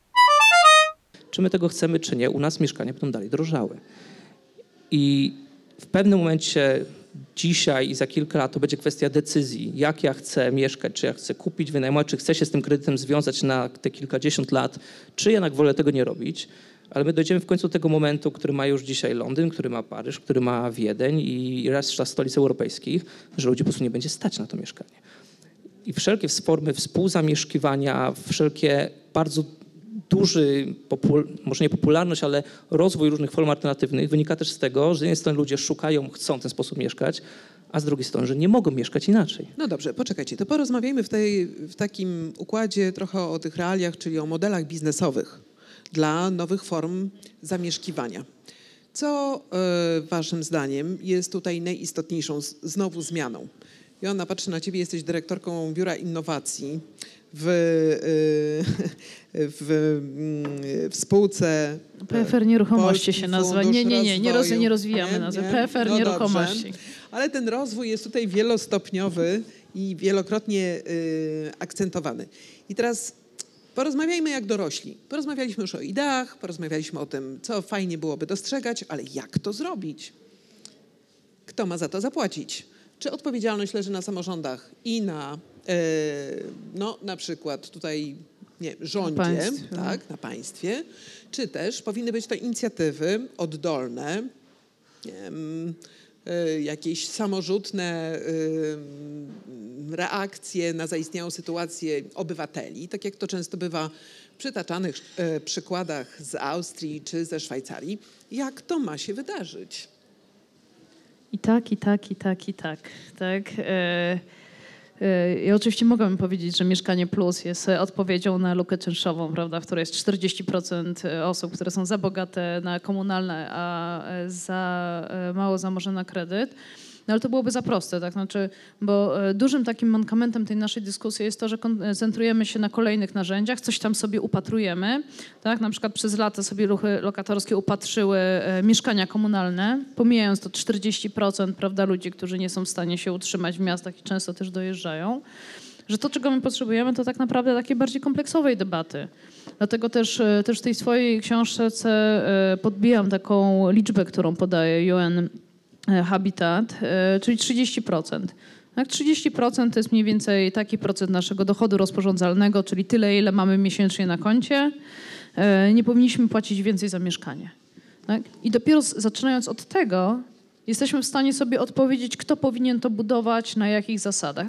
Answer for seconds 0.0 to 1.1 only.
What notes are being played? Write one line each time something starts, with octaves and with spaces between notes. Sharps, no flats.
B5
D5
A5
F5
D#5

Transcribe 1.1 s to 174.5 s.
czy my tego chcemy, czy nie, u nas mieszkania będą dalej drożały. I w pewnym momencie dzisiaj i za kilka lat to będzie kwestia decyzji, jak ja chcę mieszkać, czy ja chcę kupić, wynajmować, czy chcę się z tym kredytem związać na te kilkadziesiąt lat, czy jednak wolę tego nie robić. Ale my dojdziemy w końcu do tego momentu, który ma już dzisiaj Londyn, który ma Paryż, który ma Wiedeń i reszta stolic europejskich, że ludzi po prostu nie będzie stać na to mieszkanie. I wszelkie formy współzamieszkiwania, wszelkie bardzo duży, może nie popularność, ale rozwój różnych form alternatywnych wynika też z tego, że z jednej strony ludzie szukają, chcą w ten sposób mieszkać, a z drugiej strony, że nie mogą mieszkać inaczej. No dobrze, poczekajcie, to porozmawiajmy w, tej, w takim układzie trochę o tych realiach, czyli o modelach biznesowych dla nowych form zamieszkiwania. Co y, waszym zdaniem jest tutaj najistotniejszą z, znowu zmianą? Joanna, patrzę na ciebie, jesteś dyrektorką Biura Innowacji w, y, w, mm, w spółce. PFR Nieruchomości Polski się nazywa. Nie, nie, nie, nie, roz, nie rozwijamy nazwy. PFR no Nieruchomości. Dobrze. Ale ten rozwój jest tutaj wielostopniowy i wielokrotnie y, akcentowany. I teraz porozmawiajmy jak dorośli. Porozmawialiśmy już o ideach, porozmawialiśmy o tym, co fajnie byłoby dostrzegać, ale jak to zrobić? Kto ma za to zapłacić? Czy odpowiedzialność leży na samorządach i na E, no na przykład tutaj nie, rządzie, na tak, na państwie, czy też powinny być to inicjatywy oddolne, wiem, e, jakieś samorzutne e, reakcje na zaistniałą sytuację obywateli, tak jak to często bywa w przytaczanych przykładach z Austrii czy ze Szwajcarii. Jak to ma się wydarzyć? I tak, i tak, i tak, i tak. tak? Ja oczywiście mogłabym powiedzieć, że Mieszkanie Plus jest odpowiedzią na lukę czynszową, prawda, w której jest 40% osób, które są za bogate na komunalne, a za mało zamożone na kredyt. No ale to byłoby za proste, tak? Znaczy, bo e, dużym takim mankamentem tej naszej dyskusji jest to, że koncentrujemy się na kolejnych narzędziach, coś tam sobie upatrujemy, tak? Na przykład przez lata sobie ruchy lokatorskie upatrzyły e, mieszkania komunalne, pomijając to 40% prawda, ludzi, którzy nie są w stanie się utrzymać w miastach i często też dojeżdżają że to, czego my potrzebujemy, to tak naprawdę takiej bardziej kompleksowej debaty. Dlatego też, e, też w tej swojej książce podbijam taką liczbę, którą podaje UN E, habitat, e, czyli 30%. Tak, 30% to jest mniej więcej taki procent naszego dochodu rozporządzalnego, czyli tyle, ile mamy miesięcznie na koncie. E, nie powinniśmy płacić więcej za mieszkanie. Tak? I dopiero zaczynając od tego, jesteśmy w stanie sobie odpowiedzieć, kto powinien to budować, na jakich zasadach.